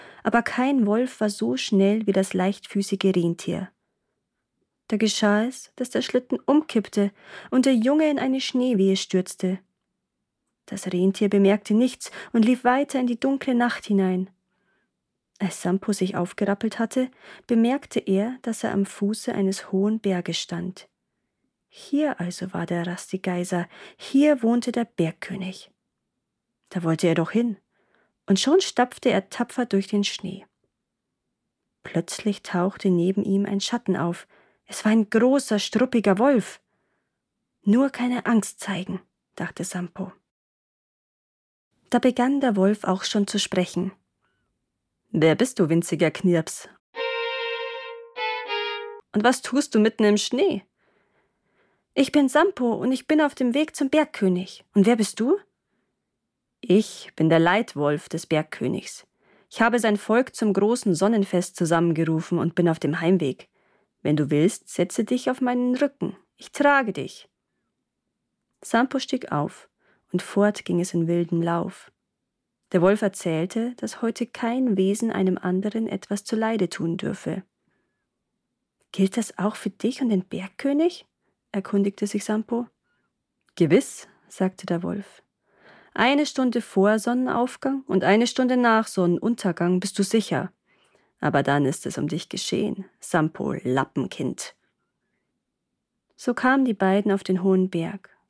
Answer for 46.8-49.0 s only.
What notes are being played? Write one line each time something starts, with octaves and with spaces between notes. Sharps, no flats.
A#4 C5
A4 B4
G#4 A#4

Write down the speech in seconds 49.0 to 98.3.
Und was tust du mitten im Schnee? Ich bin Sampo und ich bin auf dem Weg zum Bergkönig. Und wer bist du? Ich bin der Leitwolf des Bergkönigs. Ich habe sein Volk zum großen Sonnenfest zusammengerufen und bin auf dem Heimweg. Wenn du willst, setze dich auf meinen Rücken. Ich trage dich. Sampo stieg auf, und fort ging es in wildem Lauf. Der Wolf erzählte, dass heute kein Wesen einem anderen etwas zuleide tun dürfe. Gilt das auch für dich und den Bergkönig? erkundigte sich Sampo. Gewiss, sagte der Wolf. Eine Stunde vor Sonnenaufgang und eine Stunde nach Sonnenuntergang bist du sicher. Aber dann ist es um dich geschehen, Sampo Lappenkind. So kamen die beiden auf den hohen Berg.